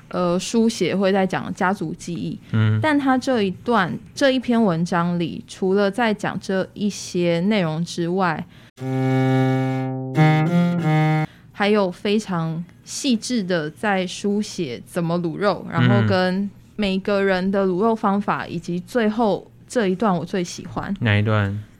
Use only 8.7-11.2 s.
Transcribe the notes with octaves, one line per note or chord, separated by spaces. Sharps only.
C3
D#3
F3
D#3